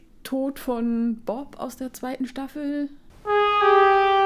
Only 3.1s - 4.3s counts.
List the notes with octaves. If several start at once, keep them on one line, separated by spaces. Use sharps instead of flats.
G#4
G4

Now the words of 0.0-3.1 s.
Tod von Bob aus der zweiten Staffel,